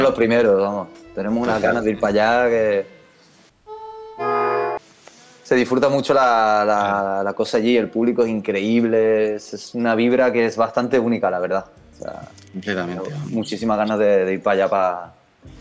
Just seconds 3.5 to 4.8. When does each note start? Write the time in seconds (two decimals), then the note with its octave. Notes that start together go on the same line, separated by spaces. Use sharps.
3.67 A4
4.19 B2 F4 G#4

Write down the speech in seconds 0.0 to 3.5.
los primeros, vamos. Tenemos unas ganas de ir para allá que